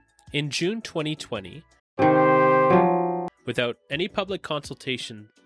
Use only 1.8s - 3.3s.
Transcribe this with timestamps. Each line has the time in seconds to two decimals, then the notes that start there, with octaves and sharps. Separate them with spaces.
1.99 C3 D#3 G4 C5
2.70 F3 F#3